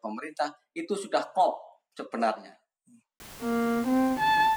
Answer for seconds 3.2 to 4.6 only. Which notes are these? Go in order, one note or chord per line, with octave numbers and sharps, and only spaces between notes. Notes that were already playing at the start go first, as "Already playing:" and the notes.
A#3
C4
A5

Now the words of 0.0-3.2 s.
pemerintah itu sudah klop sebenarnya.